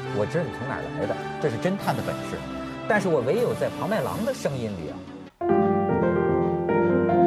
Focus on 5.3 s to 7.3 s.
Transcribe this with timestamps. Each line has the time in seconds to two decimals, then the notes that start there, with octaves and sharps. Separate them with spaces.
5.41 F4
5.49 G2 F3 G4
5.89 F2 C3 F3 A#4
6.03 C5
6.16 G4
6.29 F2 F3
6.69 G2 F3 A#4
6.90 C4
7.09 F3 F4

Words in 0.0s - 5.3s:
我知道你从哪儿来的，这是侦探的本事。但是我唯有在庞麦郎的声音里啊，